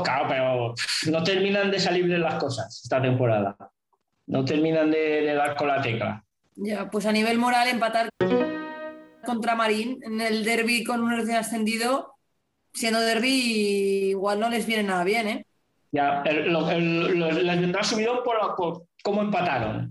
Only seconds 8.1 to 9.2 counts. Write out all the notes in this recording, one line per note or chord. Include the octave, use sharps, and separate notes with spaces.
F#3
B3
D#4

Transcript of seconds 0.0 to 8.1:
claro, pero no terminan de salir de las cosas esta temporada. No terminan de, de dar con la tecla. Ya, pues a nivel moral, empatar